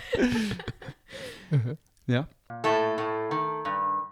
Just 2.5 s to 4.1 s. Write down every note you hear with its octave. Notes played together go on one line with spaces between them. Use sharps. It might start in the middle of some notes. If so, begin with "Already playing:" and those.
Already playing: A#2
A2 A3 A4
A2
D#3
G2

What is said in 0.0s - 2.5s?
Ja.